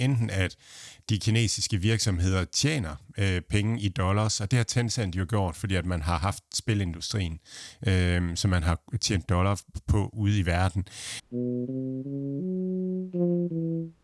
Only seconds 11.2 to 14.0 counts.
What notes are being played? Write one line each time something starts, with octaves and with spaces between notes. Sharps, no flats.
B2
C3
C#3
F#3
F3
E3